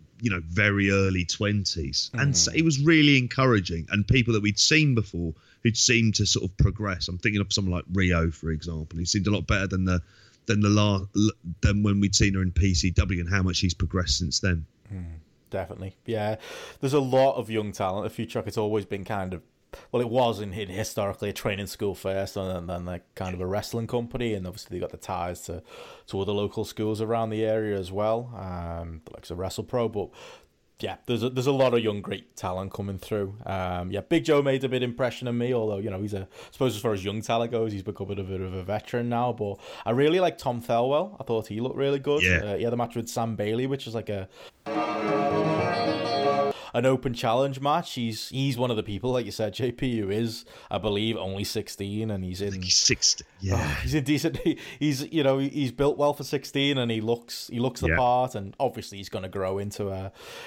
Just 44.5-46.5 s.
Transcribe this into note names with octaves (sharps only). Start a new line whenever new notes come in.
G#2
A#2 D#4
G#2
G#3
D#3
C#3
A#2 D#3
D#3
A#2 F3
A#3
C#4 D#4
A#3
G#3
C#3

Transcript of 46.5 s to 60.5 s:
an open challenge match. He's he's one of the people, like you said, JP, who is I believe only sixteen, and he's in he's 60 yeah he's in decent. He's you know he's built well for sixteen, and he looks he looks the Yeah. part, and obviously he's going to grow into a.